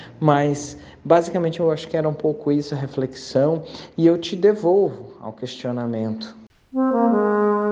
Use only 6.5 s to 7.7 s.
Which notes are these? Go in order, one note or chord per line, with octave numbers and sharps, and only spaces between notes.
C4
A#3
G#3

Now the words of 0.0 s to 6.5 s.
mas basicamente eu acho que era um pouco isso a reflexão e eu te devolvo ao questionamento.